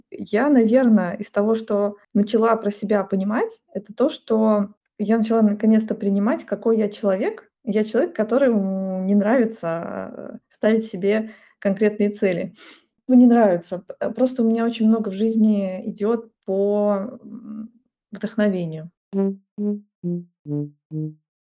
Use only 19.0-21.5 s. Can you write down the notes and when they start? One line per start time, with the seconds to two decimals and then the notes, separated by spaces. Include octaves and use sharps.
19.14 G3
19.59 G#3
20.03 F3
20.48 D3
20.92 D#3